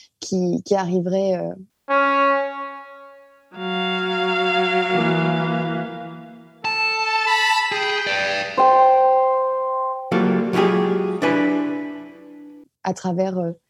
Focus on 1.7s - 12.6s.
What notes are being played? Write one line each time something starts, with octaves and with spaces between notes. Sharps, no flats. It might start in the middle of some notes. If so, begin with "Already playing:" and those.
C#4
F#3 F5
E3 A#3
A4 A5
B5
G#4 G5
B4 D5
C5 G5
F#3 G3 A#3 F4 A4
F#3 G#3 F4 G4 G#4
D4 E4 B4 G#5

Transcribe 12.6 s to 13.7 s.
à travers